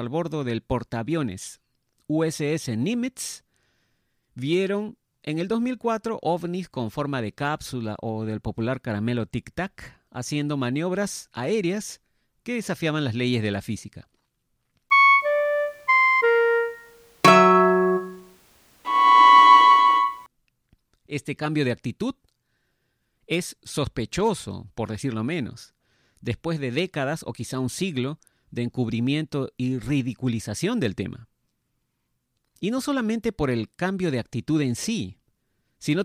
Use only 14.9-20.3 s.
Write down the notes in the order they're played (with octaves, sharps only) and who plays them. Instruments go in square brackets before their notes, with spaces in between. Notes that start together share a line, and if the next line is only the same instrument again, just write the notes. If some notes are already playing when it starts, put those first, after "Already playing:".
[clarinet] C#6
D5
C6
A#4
[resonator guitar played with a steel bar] F#3 E5
[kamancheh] B5 C#6